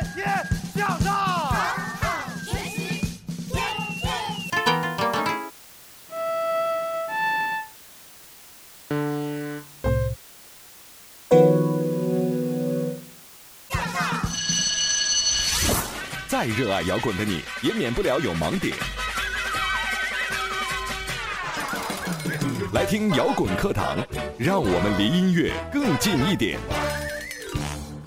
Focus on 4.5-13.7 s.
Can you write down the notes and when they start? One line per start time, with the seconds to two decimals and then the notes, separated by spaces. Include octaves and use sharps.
4.52 F4 A4
4.66 E3 B3 A#4 G5
4.83 F4
4.98 G3 A#3
5.13 A3 C#4 D#4
5.26 E4 G#4
6.13 E5
7.11 A5
8.91 D3
9.84 C2 A2 C3 C5
11.31 D#3 F3 B3 F#4 B4 C#5